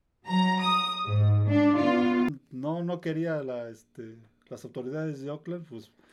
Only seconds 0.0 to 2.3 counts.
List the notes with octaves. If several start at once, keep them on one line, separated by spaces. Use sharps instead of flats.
F#3 A#5
D#6
G#2
D4
B3 F4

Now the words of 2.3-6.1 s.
no no quería la este las autoridades de Oakland pues